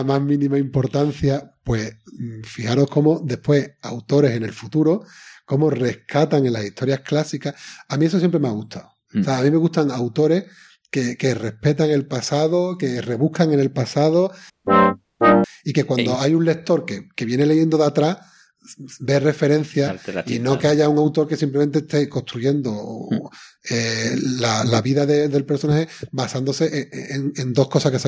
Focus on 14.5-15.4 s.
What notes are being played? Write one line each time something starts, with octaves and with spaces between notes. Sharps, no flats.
G2 F#3 A3 C4
A#2 G3 D4 D#4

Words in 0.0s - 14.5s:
más mínima importancia, pues mm, fijaros cómo después autores en el futuro, cómo rescatan en las historias clásicas. A mí eso siempre me ha gustado. O sea, a mí me gustan autores que, que respetan el pasado, que rebuscan en el pasado